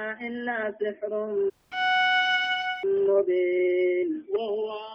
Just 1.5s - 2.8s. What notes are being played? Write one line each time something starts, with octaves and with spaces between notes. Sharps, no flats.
F#5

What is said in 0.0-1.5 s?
إلا سحر